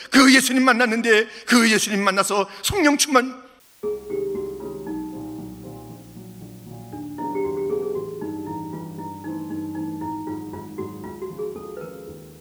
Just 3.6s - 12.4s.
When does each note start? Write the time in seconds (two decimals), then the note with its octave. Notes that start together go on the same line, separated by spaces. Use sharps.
3.83 C2 G#4
4.10 C3 D#3 G#3 C#4 G4
4.35 C2 F#4
4.60 C3 D#3 G#3 C#4 F4
4.87 B1 D#4
5.12 A#2 G3 C4
5.38 B1
5.64 A#2 G3 C4
5.89 A#1
6.15 A#2 F#3
6.41 A#1
6.66 A#2 F#3
6.93 D#2 D4
7.18 C#3 F#3 B3 D4 E4
7.35 G4
7.44 D#2 F#4
7.57 G4
7.69 C#3 F#3 B3 D4 G#4
7.82 G#4
7.95 A1 F#4
8.21 G2 E3 D#4
8.47 A1 E4
8.73 G2 E3 F4
8.98 G2 E4
9.24 E3 A3 C4 D#4
9.50 G2 D#4
9.75 E3 A3 C4 D#4
10.01 G#1 E4
10.27 G#2 D#3 F#3 F4
10.53 G#1 F4
10.78 G#2 D#3 F#3 F#4
11.04 C#2 F4
11.22 F#4
11.30 C#3 F3
11.38 G#4
11.55 C#2 A4
11.77 B4
11.81 C#3 F3 A#4
12.07 D#2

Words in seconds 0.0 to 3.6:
그 예수님 만났는데 그 예수님 만나서 성령 충만